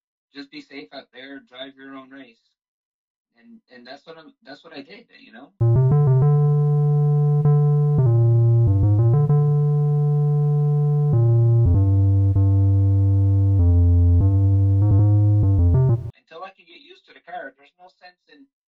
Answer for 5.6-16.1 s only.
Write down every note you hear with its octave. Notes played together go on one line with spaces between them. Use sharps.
A#2
C3
D3
C3
D3
D3
C3
A#2
G2
G#2
A#2
D3
D3
A#2
F2
G2
G2
F2
G2
G#2
G2
G#2
G2
F2
C3
A#2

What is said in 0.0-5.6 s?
just be safe out there, drive your own race. And and that's what I'm that's what I did, you know.